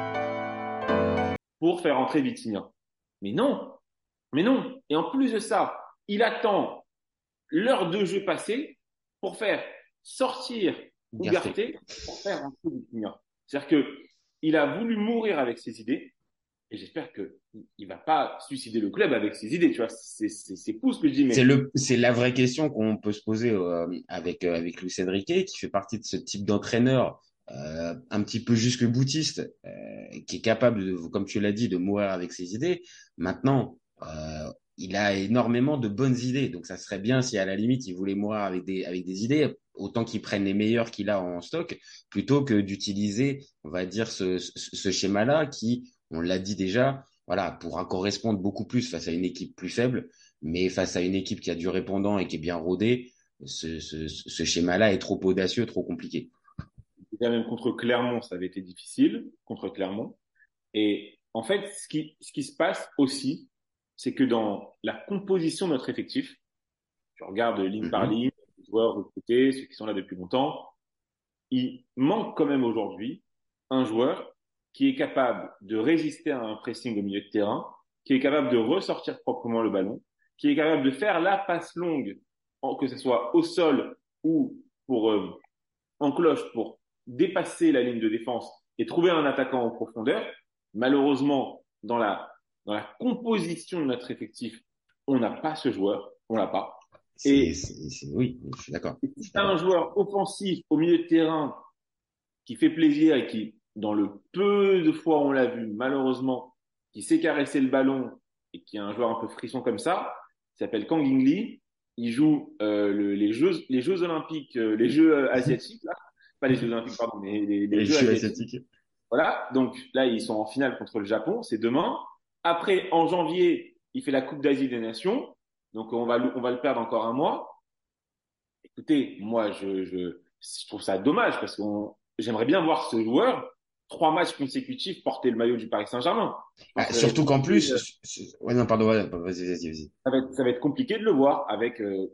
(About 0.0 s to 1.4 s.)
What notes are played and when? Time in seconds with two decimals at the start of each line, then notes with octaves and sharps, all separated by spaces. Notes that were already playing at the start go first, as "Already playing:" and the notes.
Already playing: A2 E3 C4 E5 F#5 G5
0.14 D5 F#5
0.82 C5
0.88 F#2 E3 A3 C4 B4 D5
1.17 F#5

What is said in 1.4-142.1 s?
pour faire entrer Vitinha. Mais non, mais non. Et en plus de ça, il attend l'heure de jeu passée pour faire sortir Ougarté pour faire entrer Vitinha. C'est-à-dire que il a voulu mourir avec ses idées, et j'espère que il va pas suicider le club avec ses idées, tu vois. C'est c'est c'est fou ce que je dis, mais C'est le, c'est la vraie question qu'on peut se poser euh, avec euh, avec Luis Enrique, qui fait partie de ce type d'entraîneur euh, un petit peu jusque boutiste, euh, qui est capable, de, comme tu l'as dit, de mourir avec ses idées. Maintenant, euh, il a énormément de bonnes idées, donc ça serait bien si à la limite il voulait mourir avec des avec des idées, autant qu'il prenne les meilleures qu'il a en stock, plutôt que d'utiliser, on va dire, ce, ce, ce schéma-là qui, on l'a dit déjà, voilà, pourra correspondre beaucoup plus face à une équipe plus faible, mais face à une équipe qui a du répondant et qui est bien rodée, ce, ce, schéma-là est trop audacieux, trop compliqué. Déjà même contre Clermont, ça avait été difficile contre Clermont. Et en fait, ce qui, ce qui se passe aussi, c'est que dans la composition de notre effectif, je regarde ligne par Mhm. ligne, les joueurs recrutés, ceux qui sont là depuis longtemps, il manque quand même aujourd'hui un joueur qui est capable de résister à un pressing au milieu de terrain, qui est capable de ressortir proprement le ballon, qui est capable de faire la passe longue, que ce soit au sol ou pour euh, en cloche pour dépasser la ligne de défense et trouver un attaquant en profondeur. Malheureusement, dans la dans la composition de notre effectif, on n'a pas ce joueur, on l'a pas. Et- c'est- oui, je suis d'accord. Si un joueur offensif au milieu de terrain qui fait plaisir et qui, dans le peu de fois où on l'a vu, malheureusement, qui sait caresser le ballon et qui est un joueur un peu frisson comme ça, il s'appelle Kang In Lee. Il joue euh, le- les jeux les Jeux olympiques, euh, les Jeux euh, asiatiques là, pas les Jeux olympiques pardon, mais les, les Les Jeux jeux asiatiques. asiatiques. Voilà, donc là ils sont en finale contre le Japon, c'est demain. Après en janvier, il fait la Coupe d'Asie des Nations, donc on va le- on va le perdre encore un mois. Écoutez, moi je je, je trouve ça dommage parce qu'on j'aimerais bien voir ce joueur trois matchs consécutifs porter le maillot du Paris Saint-Germain. Ah, que surtout qu'en plus, compliqué, ouais, non, pardon, vas-y, vas-y, vas-y. ça va être, ça va être compliqué de le voir avec euh,